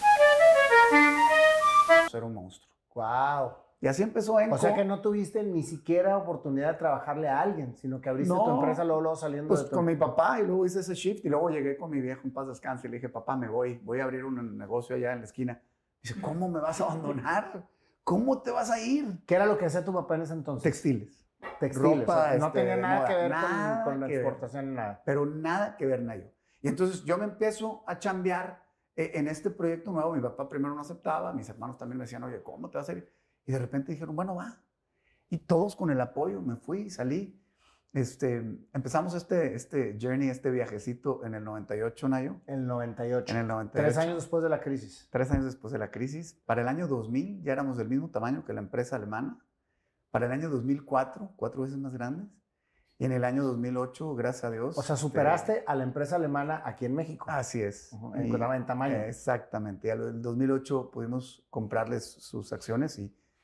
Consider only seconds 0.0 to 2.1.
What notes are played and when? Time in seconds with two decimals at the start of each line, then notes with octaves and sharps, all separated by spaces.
0.01 G#5
0.18 D5
0.39 E5
0.54 C#5
0.69 A#4
0.90 D4
1.16 A#5
1.28 D#5
1.62 D6
1.88 E4